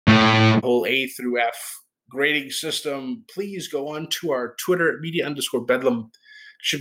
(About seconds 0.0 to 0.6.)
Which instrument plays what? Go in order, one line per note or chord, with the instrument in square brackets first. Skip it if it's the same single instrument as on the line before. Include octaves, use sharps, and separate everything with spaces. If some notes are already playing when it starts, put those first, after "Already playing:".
[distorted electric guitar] A2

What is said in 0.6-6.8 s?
whole A through F grading system. Please go on to our Twitter at media underscore bedlam. Should